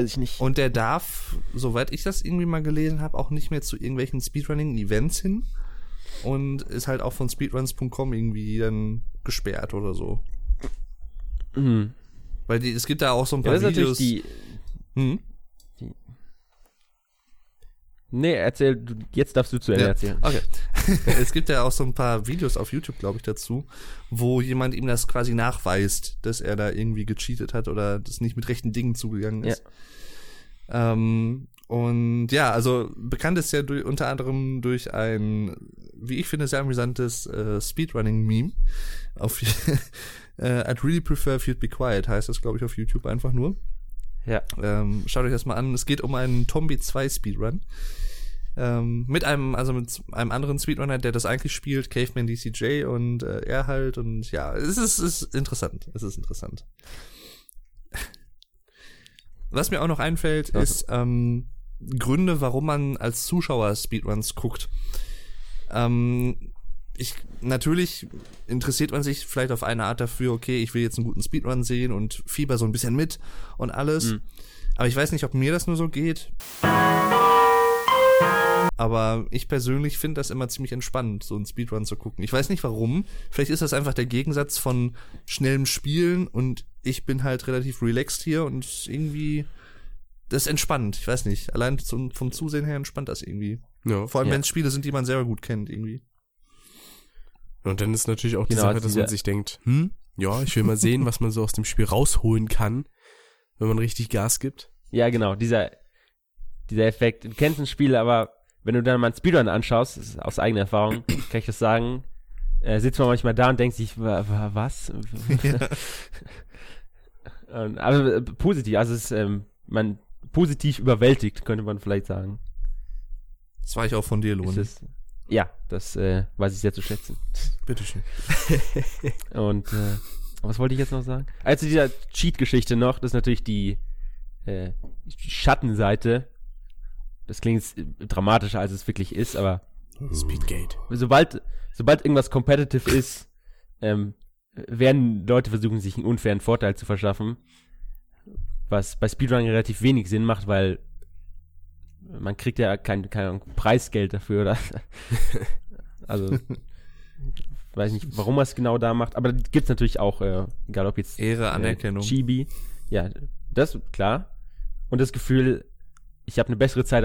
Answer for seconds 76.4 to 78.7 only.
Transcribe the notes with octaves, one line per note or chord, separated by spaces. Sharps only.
E3 G#3 F#4 B4 C#5
A#4 G5 B5 D6
C5 C6
F3 A#4 D#5 G#5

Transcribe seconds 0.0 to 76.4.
ich nicht. Und der darf, soweit ich das irgendwie mal gelesen habe, auch nicht mehr zu irgendwelchen Speedrunning-Events hin. Und ist halt auch von speedruns.com irgendwie dann gesperrt oder so. Mhm. Weil die, es gibt da auch so ein paar ja, Videos. Die, hm? Nee, erzähl, jetzt darfst du zu Ende ja. erzählen. Okay. es gibt ja auch so ein paar Videos auf YouTube, glaube ich, dazu, wo jemand ihm das quasi nachweist, dass er da irgendwie gecheatet hat oder das nicht mit rechten Dingen zugegangen ist. Ja. Ähm, und ja, also bekannt ist ja durch, unter anderem durch ein, wie ich finde, sehr amüsantes äh, Speedrunning-Meme. Auf äh, I'd really prefer if you'd be quiet heißt das, glaube ich, auf YouTube einfach nur. Ja. Ähm, schaut euch das mal an. Es geht um einen Tombi 2 Speedrun. Ähm, mit einem, also mit einem anderen Speedrunner, der das eigentlich spielt, Caveman DCJ und äh, er halt und ja, es ist, es ist interessant. Es ist interessant. Was mir auch noch einfällt, okay. ist ähm, Gründe, warum man als Zuschauer Speedruns guckt. Ähm, ich natürlich interessiert man sich vielleicht auf eine Art dafür, okay, ich will jetzt einen guten Speedrun sehen und fieber so ein bisschen mit und alles. Mhm. Aber ich weiß nicht, ob mir das nur so geht,